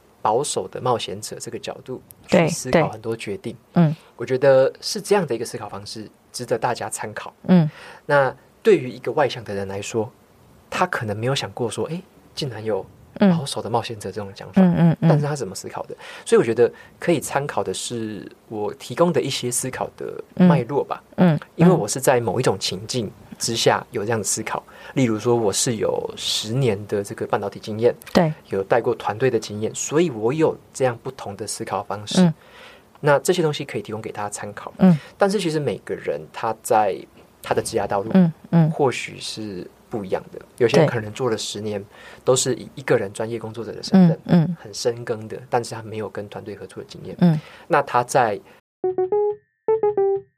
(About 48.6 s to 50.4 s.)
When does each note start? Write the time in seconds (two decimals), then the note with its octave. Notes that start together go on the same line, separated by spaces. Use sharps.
48.84 F#4
48.98 F#4
49.12 G#4
49.68 A4
49.83 G#4
49.97 G4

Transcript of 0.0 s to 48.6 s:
保守的冒险者这个角度去思考很多决定，嗯，我觉得是这样的一个思考方式，值得大家参考。嗯，那对于一个外向的人来说，他可能没有想过说，哎，竟然有保守的冒险者这种讲法，嗯嗯，但是他怎么思考的？所以我觉得可以参考的是我提供的一些思考的脉络吧。嗯，因为我是在某一种情境。之下有这样的思考，例如说我是有十年的这个半导体经验，对，有带过团队的经验，所以我有这样不同的思考方式。那这些东西可以提供给大家参考。嗯，但是其实每个人他在他的职业道路，嗯嗯，或许是。不一样的。有些人可能做了十年，都是以一个人专业工作者的身份，嗯，很深耕的，但是他没有跟团队合作的经验，嗯，那他在